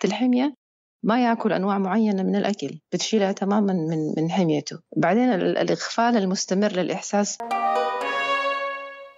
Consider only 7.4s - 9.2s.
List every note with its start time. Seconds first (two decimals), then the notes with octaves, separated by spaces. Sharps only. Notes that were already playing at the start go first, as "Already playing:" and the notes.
Already playing: A#3
7.51 G4
7.63 D#5
7.75 B4
8.01 C#3 C#5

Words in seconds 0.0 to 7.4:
الحمية ما يأكل أنواع معينة من الأكل بتشيلها تماما من من حميته. بعدين الإغفال المستمر للإحساس